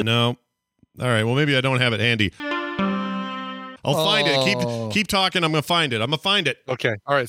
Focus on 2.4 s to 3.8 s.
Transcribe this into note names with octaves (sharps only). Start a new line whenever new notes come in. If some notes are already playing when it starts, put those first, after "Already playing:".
Already playing: D4
F4
G3 C4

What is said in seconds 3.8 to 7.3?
I'll find it. Oh. Keep keep talking. I'm gonna find it. I'm gonna find it. Okay. All right.